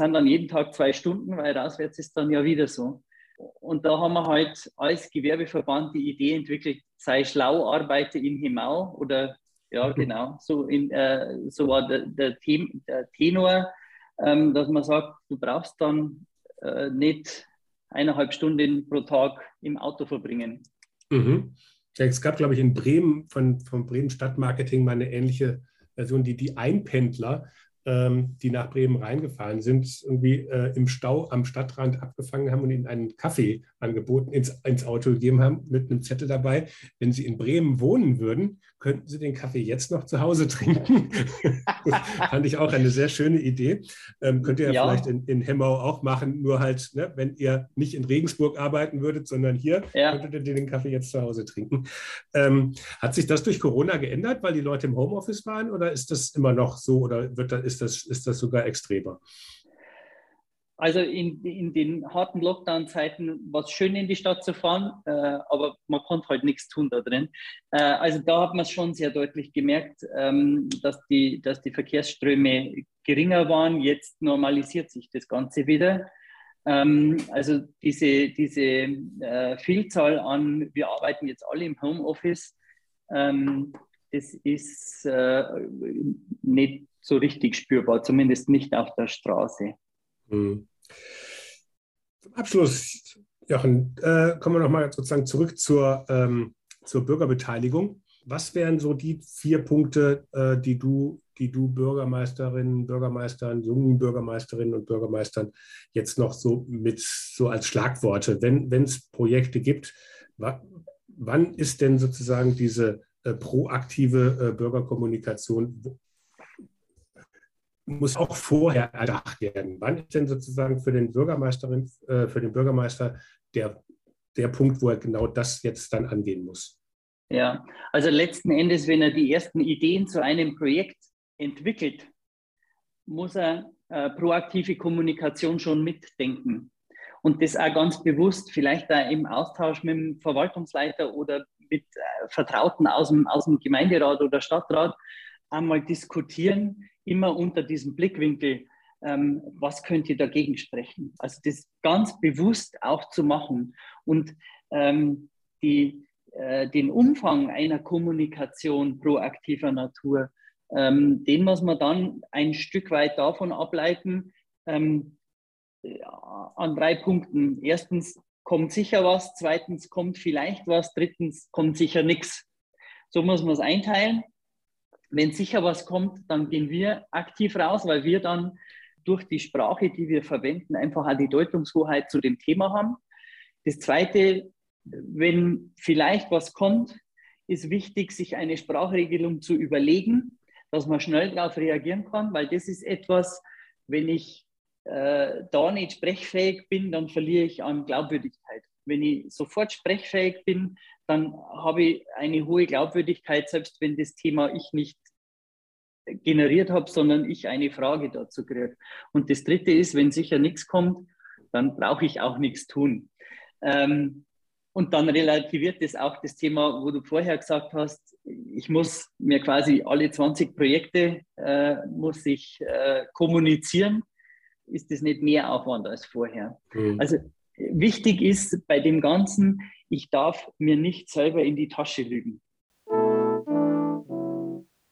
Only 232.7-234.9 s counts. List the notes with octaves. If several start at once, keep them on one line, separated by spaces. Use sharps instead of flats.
B2 A3 E4 A4
E3 A3 D4
C#3 F#3 B3 E4